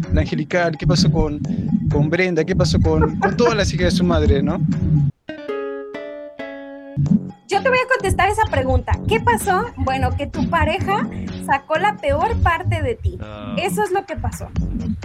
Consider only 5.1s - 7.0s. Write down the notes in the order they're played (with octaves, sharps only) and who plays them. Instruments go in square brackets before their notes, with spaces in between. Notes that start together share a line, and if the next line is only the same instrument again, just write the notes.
[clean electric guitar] D#4
D4
[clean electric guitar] C#4 [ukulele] G#4
[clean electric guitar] D4 [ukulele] E5
[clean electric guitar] C#4 [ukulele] E5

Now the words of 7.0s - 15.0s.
Yo te voy a contestar esa pregunta. ¿Qué pasó? Bueno, que tu pareja sacó la peor parte de ti. um, Eso es lo que pasó.